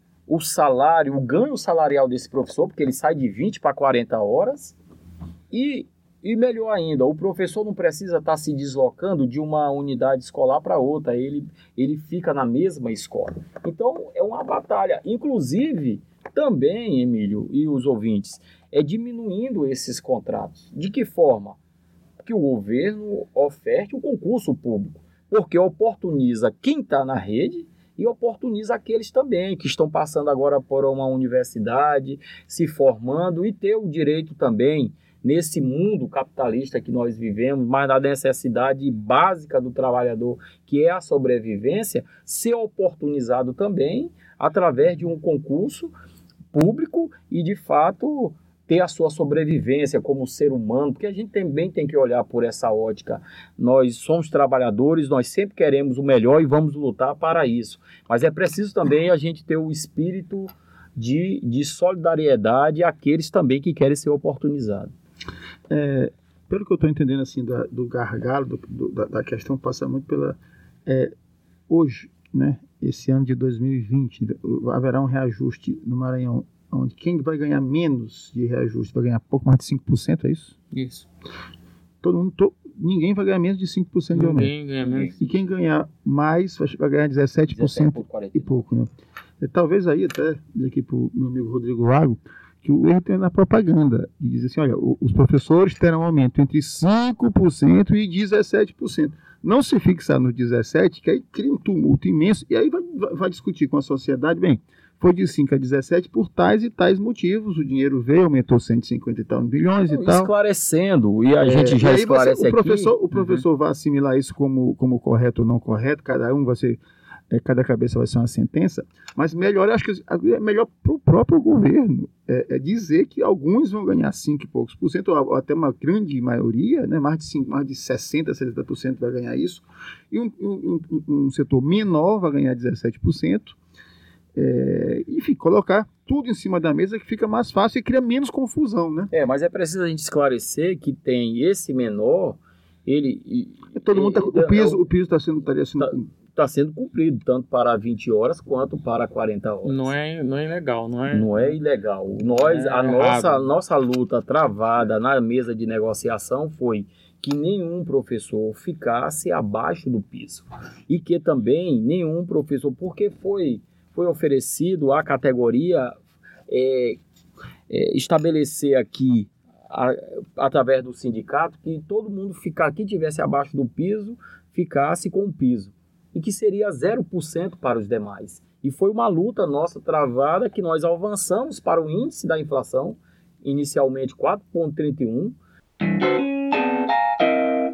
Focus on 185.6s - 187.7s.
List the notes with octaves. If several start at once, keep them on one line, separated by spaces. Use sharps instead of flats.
G2 E3
D3 F#4 A4 B4 C5
C#4
B3 C4 G#4 D5 A5
F5 G#5 A#5
C4 E4 A#4 D#5 F5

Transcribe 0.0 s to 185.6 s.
o salário, o ganho salarial desse professor, porque ele sai de 20 para 40 horas e e melhor ainda, o professor não precisa estar se deslocando de uma unidade escolar para outra, ele, ele fica na mesma escola. Então é uma batalha. Inclusive, também, Emílio e os ouvintes, é diminuindo esses contratos. De que forma? Que o governo oferte o concurso público, porque oportuniza quem está na rede e oportuniza aqueles também que estão passando agora por uma universidade, se formando e ter o direito também nesse mundo capitalista que nós vivemos, mas na necessidade básica do trabalhador, que é a sobrevivência, ser oportunizado também através de um concurso público e, de fato, ter a sua sobrevivência como ser humano, porque a gente também tem que olhar por essa ótica. Nós somos trabalhadores, nós sempre queremos o melhor e vamos lutar para isso. Mas é preciso também a gente ter o espírito de, de solidariedade àqueles também que querem ser oportunizados. É, pelo que eu estou entendendo assim da, do gargalo, do, do, da, da, questão passa muito pela é, hoje, né? Esse ano de 2020 haverá um reajuste no Maranhão onde quem vai ganhar menos de reajuste vai ganhar pouco mais de 5%, é isso? Isso. Todo mundo, to, ninguém vai ganhar menos de 5% de aumento. Ninguém ganha menos. E quem ganhar mais vai ganhar 17%, 17 e pouco, né? E, talvez aí até, dizer aqui para o meu amigo Rodrigo Lago, que o erro tem na propaganda, e diz assim, olha, os professores terão um aumento entre 5% e 17%. Não se fixar no 17%, que aí cria um tumulto imenso, e aí vai, vai discutir com a sociedade, bem, foi de 5 a 17 por tais e tais motivos. O dinheiro veio, aumentou 150 e tal bilhões e tal. Esclarecendo, e a é, gente já esclarece você, o professor, aqui. O professor uhum. vai assimilar isso como, como correto ou não correto, cada um vai ser, é, cada cabeça vai ser uma sentença, mas melhor, acho que é melhor para o próprio governo é, é, dizer que alguns vão ganhar 5 e poucos por cento, ou até uma grande maioria, né, mais, de 5, mais de 60%, 70% vai ganhar isso, e um, um, um, um setor menor vai ganhar 17%. É, enfim, colocar tudo em cima da mesa que fica mais fácil e cria menos confusão, né? É, mas é preciso a gente esclarecer que tem esse menor, ele... E, todo mundo tá, o piso o piso está sendo, estaria sendo... Tá, tá sendo cumprido, tanto para 20 horas quanto para 40 horas. Não é, não é ilegal, não é? Não é ilegal. Nós, é a nossa, nossa luta travada na mesa de negociação foi que nenhum professor ficasse abaixo do piso. E que também nenhum professor, porque foi foi oferecido à categoria é, é, estabelecer aqui, a, através do sindicato, que todo mundo ficar aqui tivesse abaixo do piso, ficasse com o piso. E que seria 0% para os demais. E foi uma luta nossa travada que nós avançamos para o índice da inflação, inicialmente 4,31%,